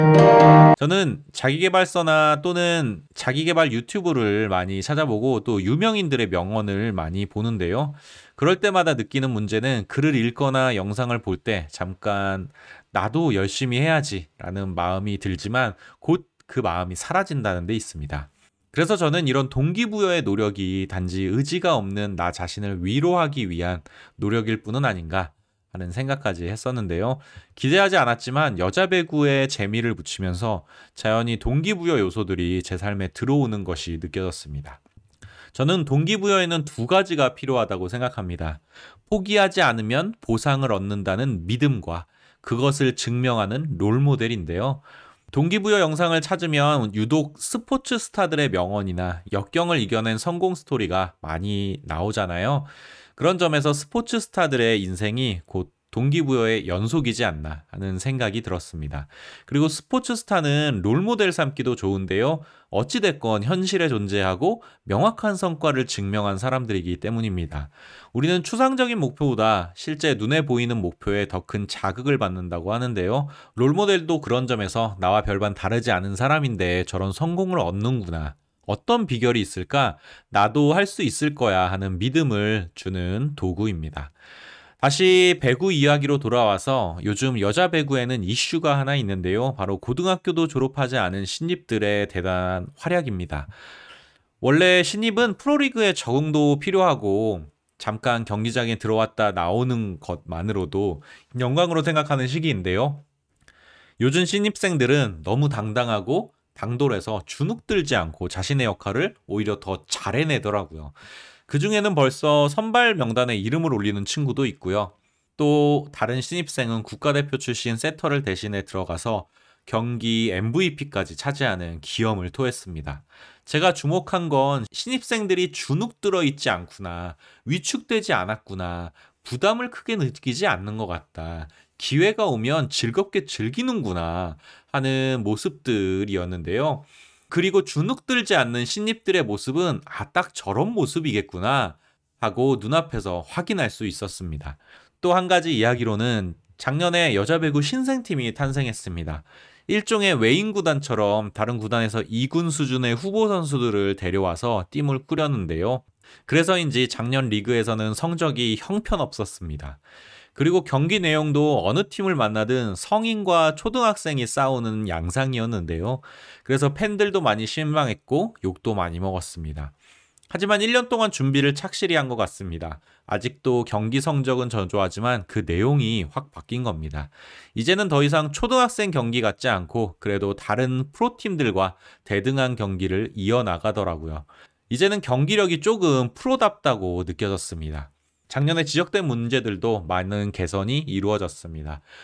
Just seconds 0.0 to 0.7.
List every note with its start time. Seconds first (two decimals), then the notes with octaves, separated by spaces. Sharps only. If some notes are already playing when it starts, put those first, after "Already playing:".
Already playing: D#3 A#4
0.14 G3 A#3
0.40 D#3